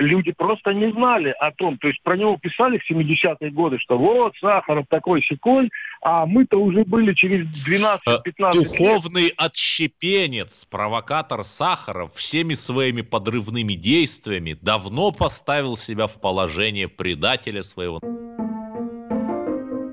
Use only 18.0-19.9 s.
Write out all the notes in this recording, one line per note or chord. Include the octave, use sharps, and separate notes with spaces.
A#3
A3
A#3
A3 C4
D4 F4
C4 D#4
C4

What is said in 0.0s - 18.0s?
Люди просто не знали о том. То есть про него писали в 70-е годы, что вот Сахаров такой секой, а мы-то уже были через 12-15 лет. Духовный отщепенец, провокатор Сахаров всеми своими подрывными действиями давно поставил себя в положение предателя своего